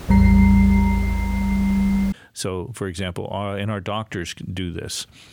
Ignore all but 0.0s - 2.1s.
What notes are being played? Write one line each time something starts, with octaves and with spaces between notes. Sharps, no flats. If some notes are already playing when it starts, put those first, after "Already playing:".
A1 E2 G3 A#5 C7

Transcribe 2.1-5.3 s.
So, for example, uh, and our doctors can do this,